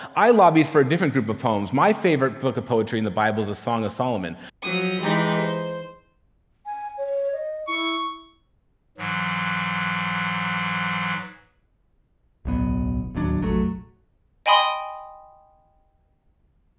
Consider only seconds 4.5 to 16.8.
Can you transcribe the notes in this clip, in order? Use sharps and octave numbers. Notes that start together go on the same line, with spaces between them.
F3 F#3 D#6
E3 G#3 D#4 G4
C5
G#5
C#5
D#5
E4 C#6
G#2 E3 F#3
D1 B1 B3
D1 D#2 F#3 D4
F1 A#1 F#3 A3
D#5 G5 G#5 B5 C6 D#6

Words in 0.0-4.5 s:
I lobbied for a different group of poems. My favorite book of poetry in the Bible is the Song of Solomon.